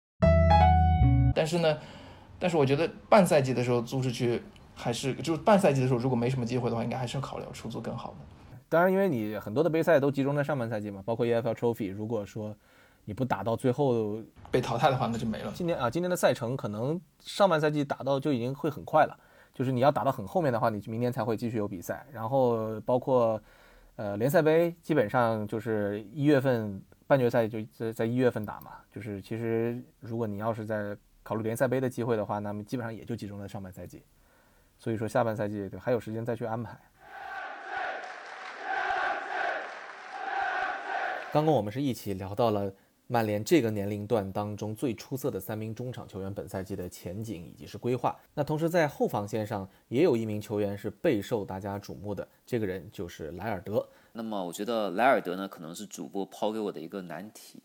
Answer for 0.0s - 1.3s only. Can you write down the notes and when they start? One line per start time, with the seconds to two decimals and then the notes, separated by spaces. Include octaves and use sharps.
0.22 E2 D#3 F#3 E5
0.50 G#5
0.60 F#5
1.00 C#2 B2 F#3 C#4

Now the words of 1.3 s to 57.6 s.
但是呢，但是我觉得半赛季的时候租出去。还是就是半赛季的时候，如果没什么机会的话，应该还是要考虑出租更好的。当然，因为你很多的杯赛都集中在上半赛季嘛，包括 EFL Trophy。如果说你不打到最后被淘汰的话，那就没了。今年啊，今年的赛程可能上半赛季打到就已经会很快了。就是你要打到很后面的话，你明年才会继续有比赛。然后包括呃联赛杯，基本上就是一月份半决赛就在在一月份打嘛。就是其实如果你要是在考虑联赛杯的机会的话，那么基本上也就集中在上半赛季。所以说下半赛季对还有时间再去安排。刚刚我们是一起聊到了曼联这个年龄段当中最出色的三名中场球员本赛季的前景以及是规划。那同时在后防线上也有一名球员是备受大家瞩目的，这个人就是莱尔德。那么我觉得莱尔德呢可能是主播抛给我的一个难题。